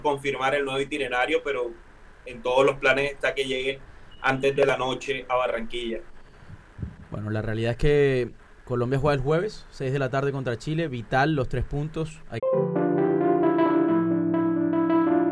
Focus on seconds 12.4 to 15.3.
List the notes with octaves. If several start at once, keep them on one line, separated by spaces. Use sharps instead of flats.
C5
D3 F3 A3 G4 B4
D4 F4
E4 G4
D4 F4
E4
E4
D4
A2 F3 A3 E4
D4
E4
D4
E4
E4
D4 F4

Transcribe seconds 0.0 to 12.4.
confirmar el nuevo itinerario, pero en todos los planes está que lleguen antes de la noche a Barranquilla. Bueno, la realidad es que Colombia juega el jueves, 6 de la tarde contra Chile. Vital, los tres puntos. Hay